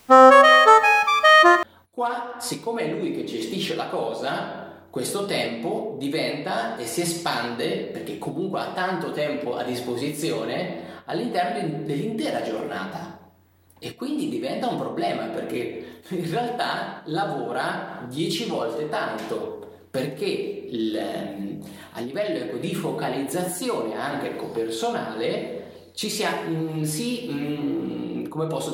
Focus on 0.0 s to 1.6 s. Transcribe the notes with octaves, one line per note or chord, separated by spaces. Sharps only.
C4
C#5
D#5
A4
G#5
D6
D#5
F4